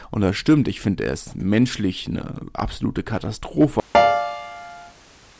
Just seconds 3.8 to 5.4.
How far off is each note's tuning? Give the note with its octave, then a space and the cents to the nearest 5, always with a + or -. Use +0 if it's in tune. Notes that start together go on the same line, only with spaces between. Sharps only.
D5 +0 F5 +0 G#5 +40